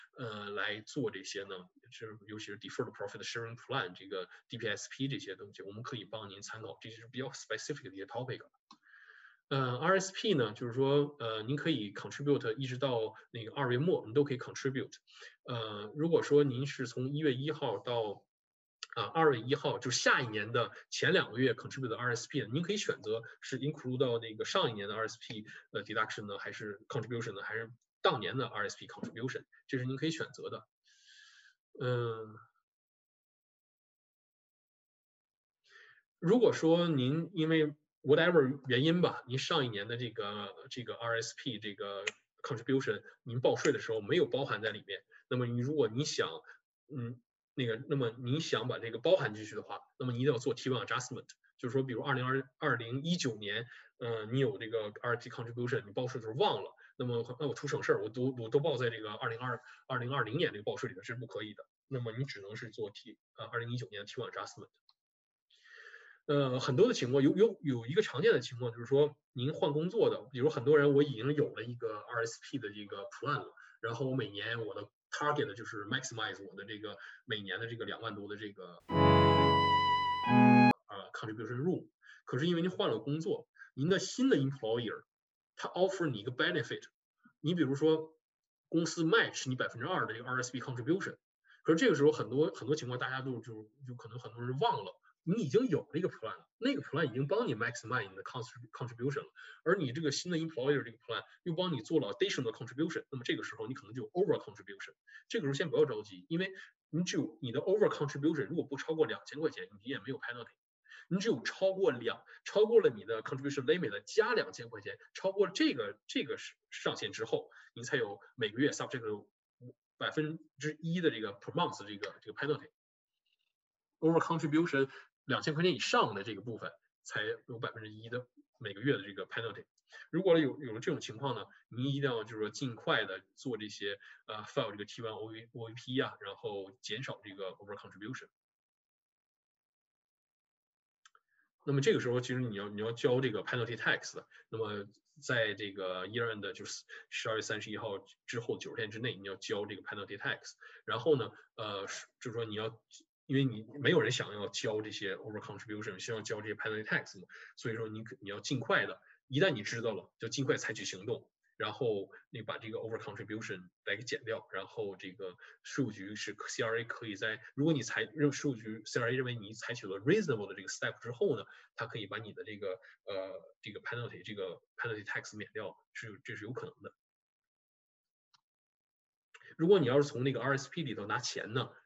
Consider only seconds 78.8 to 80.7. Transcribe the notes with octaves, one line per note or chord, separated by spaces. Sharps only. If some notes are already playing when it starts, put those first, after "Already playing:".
F#2 C#3 E3 G#3 B5
B2 G#3 G#5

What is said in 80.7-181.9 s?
呃 contribution room，可是因为您换了工作，您的新的 employer 他 offer 你一个 benefit，你比如说 公司 match 你百分之二的这个 RSP contribution，可是这个时候很多很多情况大家都就就可能很多人忘了。你已经有了一个 plan 了，那个 plan 已经帮你 maximize 你的 contribution 了，而你这个新的 employer 这个 plan 又帮你做了 additional contribution，那么这个时候你可能就 over contribution。这个时候先不要着急，因为 你只有你的 over contribution 如果不超过两千块钱，你也没有 penalty。你只有超过两超过了你的 contribution limit 加两千块钱，超过这个这个 上限之后，你才有每个月 subject 百分之一的这个 per month 这个这个 penalty。over contribution 两千块钱以上的这个部分才有百分之一的 每个月的这个 penalty。如果有有了这种情况呢，您一定要就是说尽快的做这些呃 file 这个 T1 O V O V P 啊，然后减少这个 over contribution。那么这个时候其实你要你要交这个 penalty tax 的。那么 在这个 year end 就是十二月三十一号之后九十天之内，你要交这个 penalty tax。然后呢，呃，就是说你要。因为你没有人想要交这些 over contribution，需要交这些 penalty tax 嘛，所以说你你要尽快的，一旦你知道了，就尽快采取行动，然后你把这个 over contribution 来给减掉，然后这个税务局是 CRA 可以在，如果你采认税务局 CRA 认为你采取了 reasonable 的这个 step 之后呢，它可以把你的这个呃这个 penalty 这个 penalty tax 免掉，是这是有可能的。如果你要是从那个 RSP 里头拿钱呢？